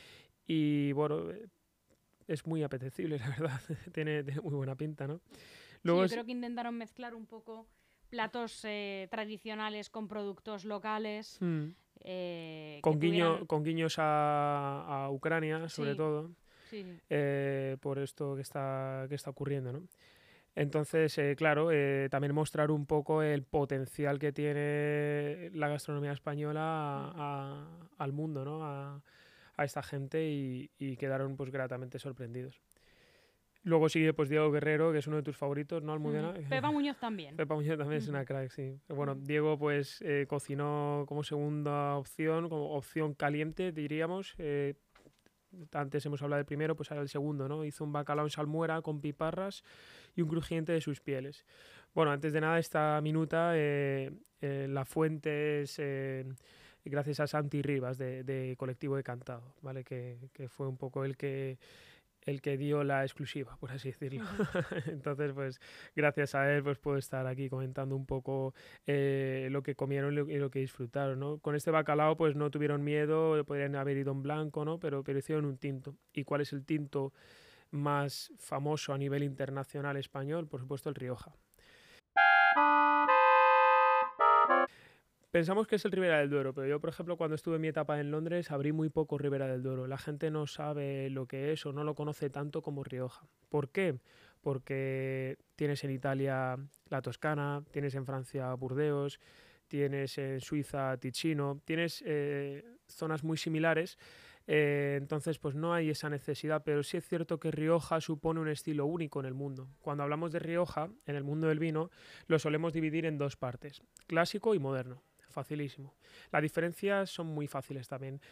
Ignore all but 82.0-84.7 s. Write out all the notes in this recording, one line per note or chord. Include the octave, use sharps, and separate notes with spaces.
F5 G5 G#5
D4 B5 D#6
C5 A5 B5 D#6
G#4 A#4 D5 E5
C4 F4 C#5 D5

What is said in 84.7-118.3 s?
Pensamos que es el Ribera del Duero, pero yo, por ejemplo, cuando estuve en mi etapa en Londres, abrí muy poco Ribera del Duero. La gente no sabe lo que es o no lo conoce tanto como Rioja. ¿Por qué? Porque tienes en Italia la Toscana, tienes en Francia Burdeos, tienes en Suiza Ticino, tienes eh, zonas muy similares, eh, entonces pues no hay esa necesidad, pero sí es cierto que Rioja supone un estilo único en el mundo. Cuando hablamos de Rioja, en el mundo del vino, lo solemos dividir en dos partes, clásico y moderno. Facilísimo. Las diferencias son muy fáciles también.